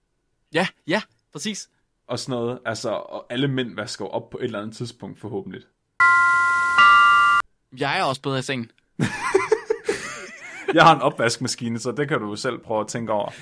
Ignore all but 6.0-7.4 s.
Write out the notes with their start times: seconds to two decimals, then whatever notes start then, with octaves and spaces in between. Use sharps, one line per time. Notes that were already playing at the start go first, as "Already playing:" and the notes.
Already playing: C6 F6 B6
6.78 D6 F6 B6 F7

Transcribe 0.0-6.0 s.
Ja, ja, præcis. Og sådan noget. Altså, og alle mænd vasker op på et eller andet tidspunkt, forhåbentlig.